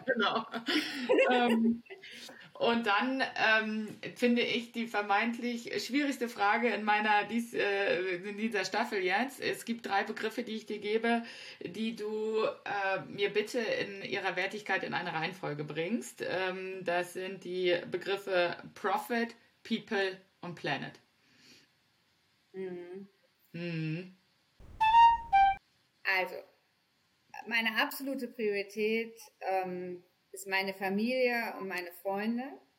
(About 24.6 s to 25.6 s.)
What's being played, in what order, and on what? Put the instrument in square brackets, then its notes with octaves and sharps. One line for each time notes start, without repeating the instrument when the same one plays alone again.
[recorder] A5
A#5
G5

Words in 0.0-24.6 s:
Genau. ähm, und dann ähm, finde ich die vermeintlich schwierigste Frage in meiner dies, äh, in dieser Staffel jetzt. Es gibt drei Begriffe, die ich dir gebe, die du äh, mir bitte in ihrer Wertigkeit in eine Reihenfolge bringst. Ähm, das sind die Begriffe Profit, People und Planet. Mhm. Mhm.